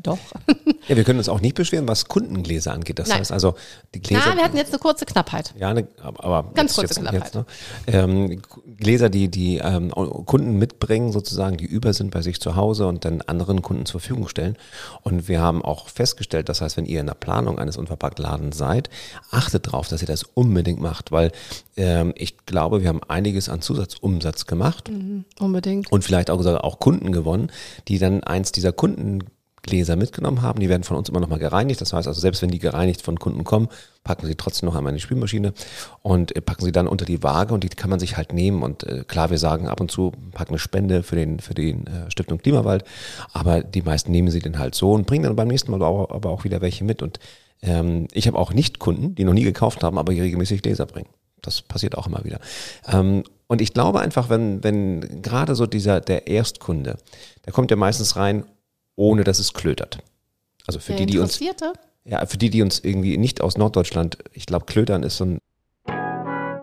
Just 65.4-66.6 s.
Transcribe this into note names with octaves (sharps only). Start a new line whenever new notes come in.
E1 A1 E2 B3 G#5
G3 C#4 B4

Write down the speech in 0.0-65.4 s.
Doch. Ja, wir können uns auch nicht beschweren, was Kundengläser angeht. Das Nein. heißt also, die Gläser. Ja, wir hatten jetzt eine kurze Knappheit. Ja, eine, aber. Ganz kurze Knappheit. Jetzt, ne? ähm, Gläser, die die ähm, Kunden mitbringen, sozusagen, die über sind bei sich zu Hause und dann anderen Kunden zur Verfügung stellen. Und wir haben auch festgestellt, das heißt, wenn ihr in der Planung eines Unverpacktladens seid, achtet darauf, dass ihr das unbedingt macht, weil ähm, ich glaube, wir haben einiges an Zusatzumsatz gemacht. Mhm, unbedingt. Und vielleicht auch, auch Kunden gewonnen, die dann eins dieser Kundengläser mitgenommen haben. Die werden von uns immer nochmal gereinigt. Das heißt also, selbst wenn die gereinigt von Kunden kommen, packen sie trotzdem noch einmal in die Spülmaschine und äh, packen sie dann unter die Waage und die kann man sich halt nehmen. Und äh, klar, wir sagen ab und zu, packen eine Spende für den, für den äh, Stiftung Klimawald, aber die meisten nehmen sie dann halt so und bringen dann beim nächsten Mal aber auch, aber auch wieder welche mit. Und ähm, ich habe auch nicht Kunden, die noch nie gekauft haben, aber regelmäßig Gläser bringen. Das passiert auch immer wieder. Ähm, und ich glaube einfach, wenn, wenn gerade so dieser, der Erstkunde, der kommt ja meistens rein, ohne dass es klötert. Also für Der die, die uns ja, für die, die uns irgendwie nicht aus Norddeutschland, ich glaube, Klötern ist so ein